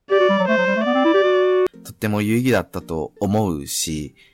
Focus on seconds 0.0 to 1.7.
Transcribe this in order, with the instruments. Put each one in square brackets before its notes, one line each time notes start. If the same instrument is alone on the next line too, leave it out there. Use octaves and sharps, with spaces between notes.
[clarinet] G4 [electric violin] D5
[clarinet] F#4
G3
F#3
[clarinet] A3 [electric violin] C5
[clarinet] F#3
G3
A3
[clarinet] B3 [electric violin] D5
[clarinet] C4
E4
G4
F#4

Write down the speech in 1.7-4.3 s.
とっても有意義だったと思うし、